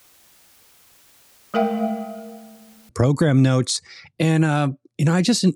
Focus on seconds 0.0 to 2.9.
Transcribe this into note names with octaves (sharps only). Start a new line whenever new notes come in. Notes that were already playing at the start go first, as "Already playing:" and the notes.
G#3 A3 A#4 E5 F5 G5